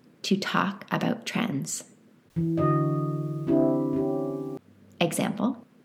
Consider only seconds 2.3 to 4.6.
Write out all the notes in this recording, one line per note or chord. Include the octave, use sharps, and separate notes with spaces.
E3
D3 F#4 D#5
C4 D4 E4 G4
C#4 G4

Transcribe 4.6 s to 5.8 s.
Example